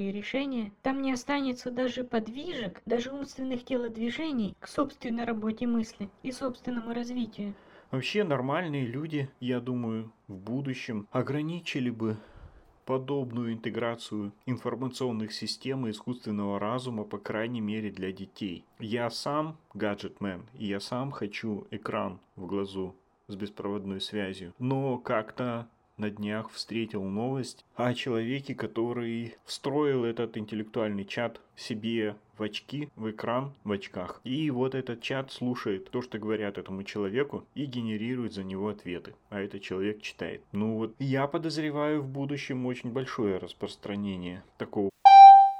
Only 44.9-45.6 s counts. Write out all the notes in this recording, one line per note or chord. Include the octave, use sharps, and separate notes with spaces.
G5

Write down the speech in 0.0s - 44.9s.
и решения, там не останется даже подвижек, даже умственных телодвижений к собственной работе мысли и собственному развитию. Вообще нормальные люди, я думаю, в будущем ограничили бы подобную интеграцию информационных систем и искусственного разума, по крайней мере для детей. Я сам гаджетмен, и я сам хочу экран в глазу с беспроводной связью. Но как-то на днях встретил новость о человеке, который встроил этот интеллектуальный чат себе в очки, в экран в очках. И вот этот чат слушает то, что говорят этому человеку и генерирует за него ответы. А этот человек читает. Ну вот, я подозреваю в будущем очень большое распространение такого